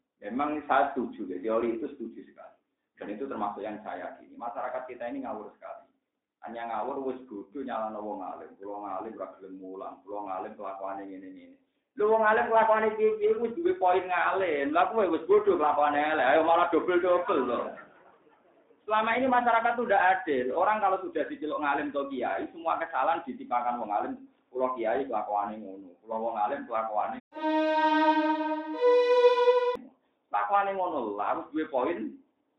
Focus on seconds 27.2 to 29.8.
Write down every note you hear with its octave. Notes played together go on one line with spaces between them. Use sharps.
D#4
B4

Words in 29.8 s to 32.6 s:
ngono. Kelakuane ngono harus duwe poin